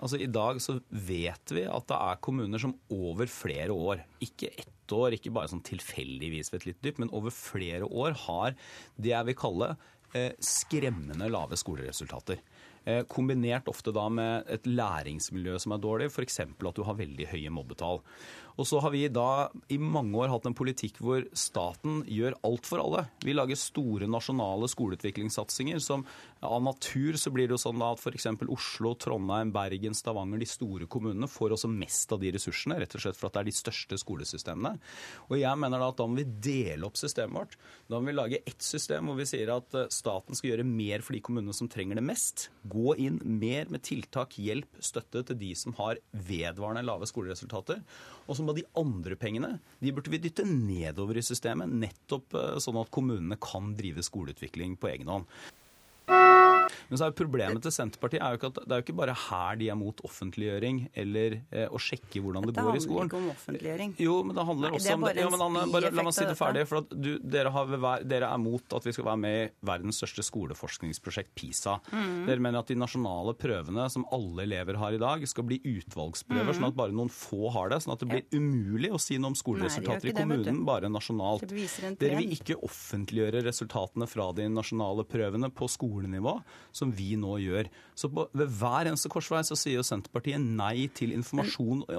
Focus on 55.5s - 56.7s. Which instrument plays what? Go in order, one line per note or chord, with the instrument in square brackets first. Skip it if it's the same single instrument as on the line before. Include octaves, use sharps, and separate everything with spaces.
[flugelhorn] F#4 [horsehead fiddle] E5